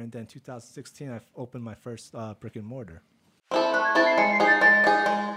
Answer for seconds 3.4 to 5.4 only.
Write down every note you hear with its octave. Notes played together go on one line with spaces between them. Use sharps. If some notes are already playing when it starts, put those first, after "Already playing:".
C4 E4 A4
A3 F#6
G#6
C4 E4 A4 A6
C7
G#3 C#7
C7
D#4 G#4
A6
G#3 A6
D#4 G#4
G#3